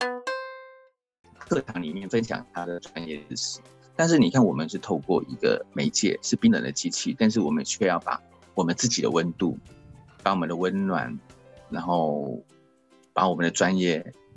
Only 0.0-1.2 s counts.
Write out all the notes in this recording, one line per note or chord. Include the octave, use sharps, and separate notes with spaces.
B3
C5